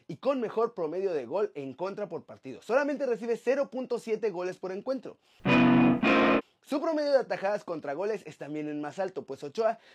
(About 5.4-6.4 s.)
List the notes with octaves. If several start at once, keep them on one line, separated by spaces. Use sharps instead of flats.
F#2 C#3 E3 B3 B4
A3 C#4 D#4 F4 A#4 C5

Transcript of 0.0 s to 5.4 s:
y con mejor promedio de gol en contra por partido. Solamente recibe 0.7 goles por encuentro.